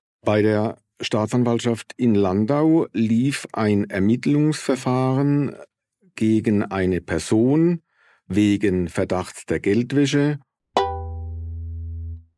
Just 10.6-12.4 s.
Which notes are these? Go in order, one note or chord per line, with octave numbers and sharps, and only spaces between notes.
E2 G4 B4